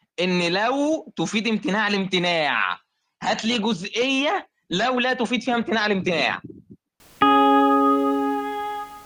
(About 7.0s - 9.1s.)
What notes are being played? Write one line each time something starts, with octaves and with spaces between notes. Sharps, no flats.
C#4 G#4